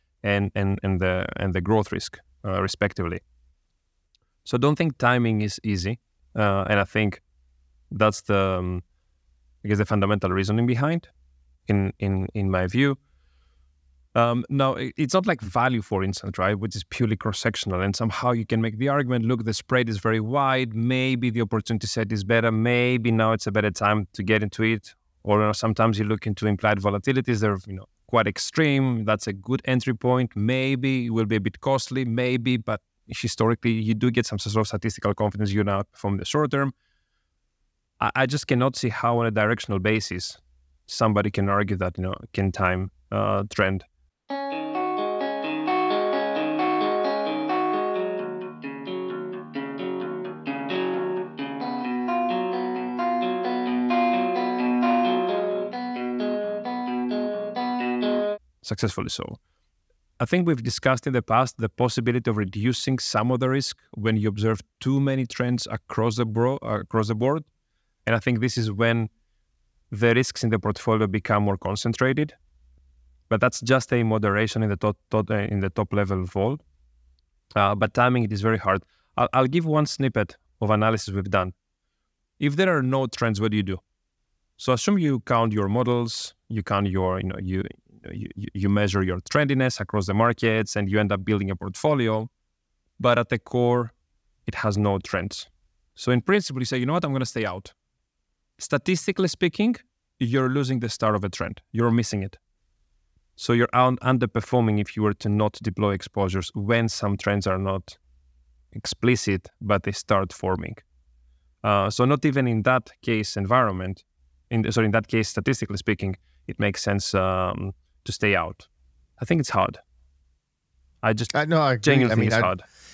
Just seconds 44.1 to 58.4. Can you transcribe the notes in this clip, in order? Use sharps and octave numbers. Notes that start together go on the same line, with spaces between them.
C#4
D#3
F#4
G#3
C#4
D#3
F#4
G#3
C#4
D#3
F#4
G#3
C#4
D#3
F#4
G#3
F#3
D#2
D#2
C#3
F#3
D#2
D#2
C#3
F#3
D#2
D#2
C#3
F#3
D#2
D#2
C#3
B3
B2
F4
F#3
B3
B2
F4
F#3
B3
B2
F4
F#3
B3
B2
F4
F#3
G#3
B1
B3
B2
G#3
B1
B3
B2
G#3
B1
B3
B2
G#3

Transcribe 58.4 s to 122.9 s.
successfully so. I think we've discussed in the past the possibility of reducing some of the risk when you observe too many trends across the, bro- across the board. And I think this is when the risks in the portfolio become more concentrated. But that's just a moderation in the top, top uh, in the top level vol. Uh, but timing it is very hard. I'll, I'll give one snippet of analysis we've done. If there are no trends, what do you do? So assume you count your models, you count your, you know, you you, you measure your trendiness across the markets and you end up building a portfolio. But at the core, it has no trends. So in principle, you say, you know what, I'm going to stay out. Statistically speaking, you're losing the start of a trend. You're missing it. So you're un- underperforming if you were to not deploy exposures when some trends are not explicit, but they start forming. Uh, so not even in that case environment, in sorry, in that case, statistically speaking, it makes sense um, to stay out. I think it's hard. I just I, no, I genuinely I mean, think it's I, hard.